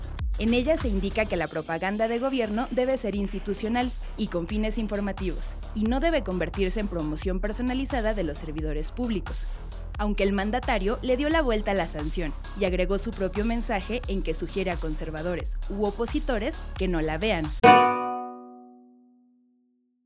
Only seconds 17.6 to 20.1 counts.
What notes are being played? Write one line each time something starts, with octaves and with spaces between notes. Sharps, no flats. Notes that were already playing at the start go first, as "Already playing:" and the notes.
B3 F#4 D5